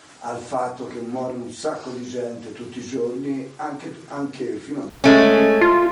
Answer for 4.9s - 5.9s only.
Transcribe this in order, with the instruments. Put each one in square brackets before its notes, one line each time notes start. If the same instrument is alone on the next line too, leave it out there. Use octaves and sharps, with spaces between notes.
[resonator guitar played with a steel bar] G#3 A3 C#4
[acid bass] F4